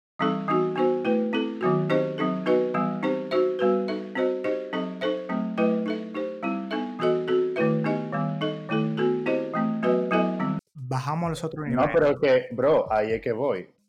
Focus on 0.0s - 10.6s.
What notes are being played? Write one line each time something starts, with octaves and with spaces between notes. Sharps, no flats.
E3 G3 C4 D#4 A4
E3 B3 D#4 F#4
B3 D#4 F#4 C5
A3 E4 B4
C4 E4 A4
D#3 F#3 B3 F#4
C4 D#4 G4 C5 D#5
F#3 C4 D#4 A4
B3 D#4 F#4 B4 D#5
E3 G3 B3
C4 D#4 G4 C5
D#4 F#4 C5 E5
G3 B3 F#4 B4
D#4 A4 E5
C4 F#4 C5 D#5
D#4 G4 C5 D#5
F#3 C4 D#4 A4 D#5
D#4 A4 C5 E5
F#3 A3 C4
F#3 A3 E4 B4 D#5
D#4 A4 E5
D#4 G4 C5
G3 C4 E4
B3 D#4 A4 E5
E3 B3 F#4 A4 D#5
C4 F#4 A4
D#3 A3 E4 B4 E5
B3 D#4 G4 D#5
D#3 G3 B3
D#4 A4 D#5
D#3 A3 E4 A4
B3 F#4 A4
C4 E4 G4 C5 D#5
E3 A3 C4
F#3 B3 F#4 B4 D#5
F#3 B3 E4 A4 D#5
D#3 G3 C4